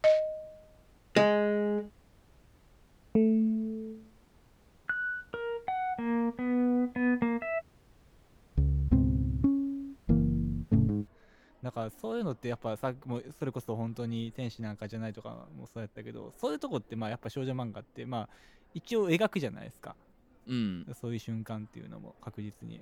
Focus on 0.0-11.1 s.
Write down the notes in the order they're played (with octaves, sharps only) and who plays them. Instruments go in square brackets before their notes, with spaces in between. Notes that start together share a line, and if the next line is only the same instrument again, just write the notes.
[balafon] D#5
[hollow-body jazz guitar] G#3
[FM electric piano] A3
[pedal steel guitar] F#6
A#4
F#5
A#3
B3
B3
A#3
E5
[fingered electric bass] C#2
C#2 G#2 B2 C4
C#4
F#1 E3 A#3
F1 A2 C#3 A3
G#2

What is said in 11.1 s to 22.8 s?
だからそういうのってやっぱさっきもそれこそ本当に天使なんかじゃないとかもそうやったけどそういうとこってまあやっぱ少女漫画ってまあ一応描くじゃないですか。うん。そういう瞬間っていうのも確実に。